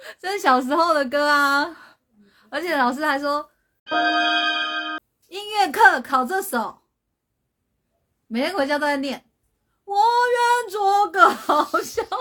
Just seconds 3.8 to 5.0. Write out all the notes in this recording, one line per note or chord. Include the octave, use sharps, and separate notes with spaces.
D#4 F5 D#6 G6 G#6